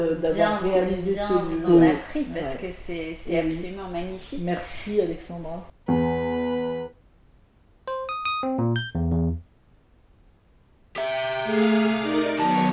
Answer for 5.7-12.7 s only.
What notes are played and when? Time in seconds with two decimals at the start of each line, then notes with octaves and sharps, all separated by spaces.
5.88 E2 B4
7.88 C5
8.09 D#6
8.25 D#6
8.43 C4
8.58 A#2
8.76 G6
8.95 E2
9.12 E2
10.96 G4 E5 G5
11.44 A3 G#4 F5
12.00 D#4 A#4 D5
12.39 D#3 F#3 B3 C#5 A5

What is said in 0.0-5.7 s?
d'avoir réalisé bien ce lieu. en a pris parce que c'est absolument magnifique. Merci Alexandra.